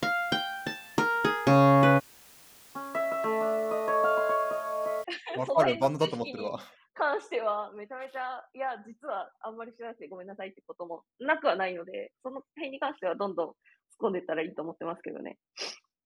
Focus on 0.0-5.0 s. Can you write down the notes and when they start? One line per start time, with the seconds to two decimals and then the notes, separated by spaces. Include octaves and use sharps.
0.03 F5
0.32 G5
0.67 A5
0.98 A#4
1.25 G#4
1.47 C#3
1.83 B4
2.75 C#4
2.95 E5
3.11 E5
3.24 A3
3.41 D4
3.71 D#5
3.88 C#5
4.04 F5
4.17 C6
4.29 C#5
4.51 D#5
4.86 E5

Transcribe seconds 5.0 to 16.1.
わかる、バンドだと思ってるわ。関しては、めちゃめちゃ、いや、実はあんまり知らなくてごめんなさいってこともなくはないので、その辺に関してはどんどん突っ込んでいったらいいと思ってますけどね。